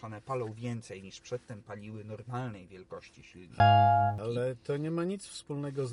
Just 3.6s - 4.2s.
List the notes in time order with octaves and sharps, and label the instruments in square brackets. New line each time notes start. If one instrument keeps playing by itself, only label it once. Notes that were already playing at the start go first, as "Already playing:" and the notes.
Already playing: [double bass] G#2 [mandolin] F5 G#5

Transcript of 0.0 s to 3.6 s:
one palą więcej niż przedtem paliły normalnej wielkości silniki.